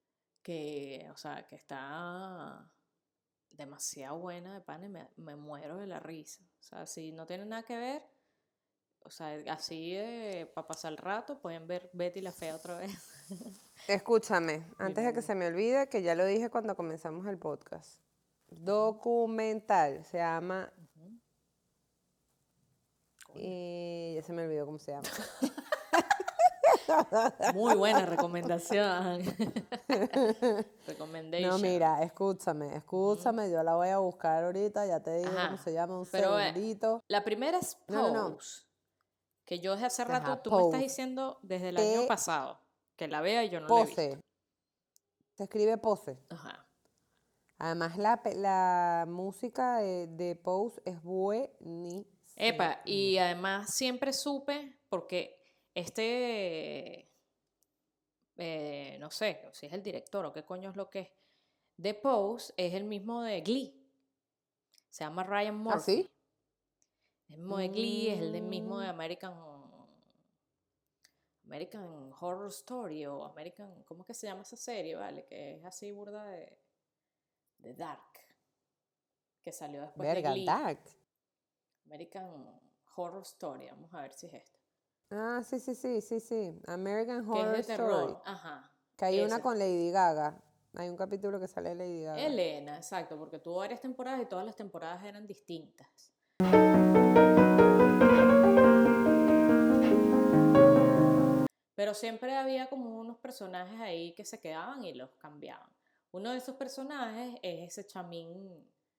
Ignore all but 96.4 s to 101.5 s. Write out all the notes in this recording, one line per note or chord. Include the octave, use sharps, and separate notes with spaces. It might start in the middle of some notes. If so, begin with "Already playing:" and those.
Already playing: F#3
D#4 A4
F#3
B3 A4
D#4 A#4
F#3 B4
G#4 A#4
B3 B4
A#3 C5
B4
A#3 C5
C#5
G4
C5
A#3
A#3
D#4
D#4
A#3
C4
G#3
C4
D#3
C3 C#5
C4
D#3
C4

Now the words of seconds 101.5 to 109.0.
Pero siempre había como unos personajes ahí que se quedaban y los cambiaban. Uno de esos personajes es ese chamín